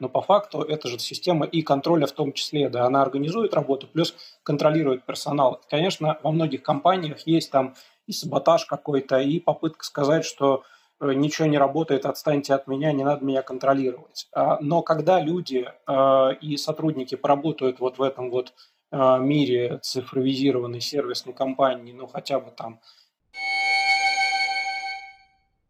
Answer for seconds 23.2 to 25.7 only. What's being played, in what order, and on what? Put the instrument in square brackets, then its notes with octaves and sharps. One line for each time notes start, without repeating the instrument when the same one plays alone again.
[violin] G5 C#7